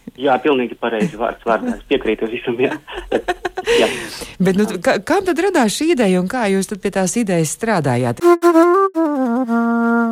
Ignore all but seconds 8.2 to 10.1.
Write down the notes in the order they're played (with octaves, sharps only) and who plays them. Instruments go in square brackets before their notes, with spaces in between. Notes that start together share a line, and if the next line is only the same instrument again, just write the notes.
[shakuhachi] F4
F4
E4
F4
G4
E4
D4
C4
A#3
C4
A#3